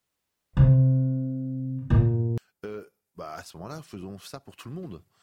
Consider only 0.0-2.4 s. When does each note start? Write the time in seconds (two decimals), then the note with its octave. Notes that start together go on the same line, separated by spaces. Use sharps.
0.57 C3
1.90 A#2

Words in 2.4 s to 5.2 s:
euh, bah à ce moment-là, faisons ça pour tout le monde,